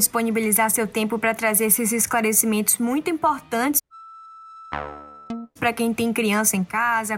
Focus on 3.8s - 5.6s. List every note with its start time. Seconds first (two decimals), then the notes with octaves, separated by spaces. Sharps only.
3.91 E6
4.72 D2
5.30 A#3